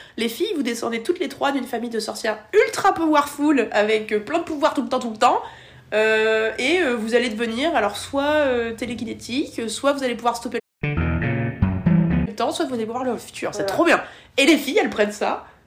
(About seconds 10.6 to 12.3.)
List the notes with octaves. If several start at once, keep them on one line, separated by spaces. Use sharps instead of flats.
D3
E2 B2
A#2 C#3
F#2
E3 G3 G#3
D2 F3 G3 B3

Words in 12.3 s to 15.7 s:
le temps, soit vous allez pouvoir le futur. C'est trop bien. Et les filles, elles prennent ça.